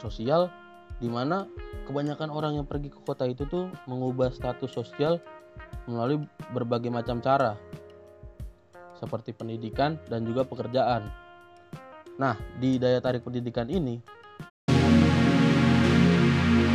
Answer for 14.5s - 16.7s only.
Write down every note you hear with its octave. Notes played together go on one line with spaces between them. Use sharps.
F2 C3 D#3 A#3 C#4
F2 C#3 F3 A#3